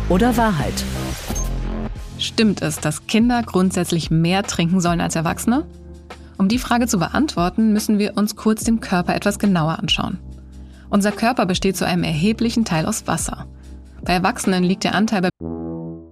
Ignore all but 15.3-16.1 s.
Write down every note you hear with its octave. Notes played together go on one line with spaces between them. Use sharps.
E2